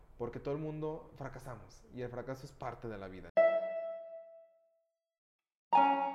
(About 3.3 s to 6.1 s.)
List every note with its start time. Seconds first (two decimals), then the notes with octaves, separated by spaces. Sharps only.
3.37 E5
5.73 C#4 G#5 A#5